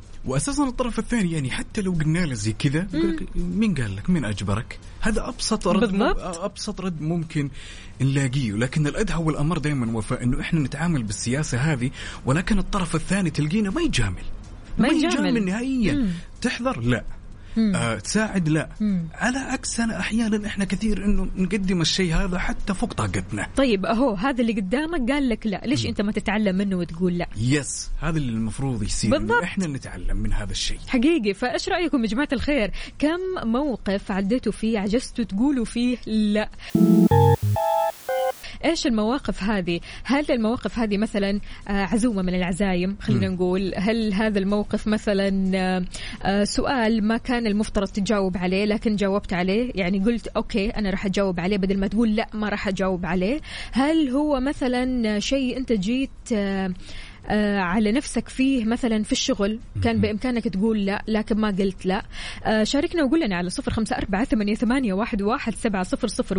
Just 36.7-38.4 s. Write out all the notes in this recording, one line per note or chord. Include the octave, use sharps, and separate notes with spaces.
F3 F#3 G#3 A3 E4
G2 C#3 A#4 G#5 A5
G#2
E5 G#5 A5
C5 F#5 G5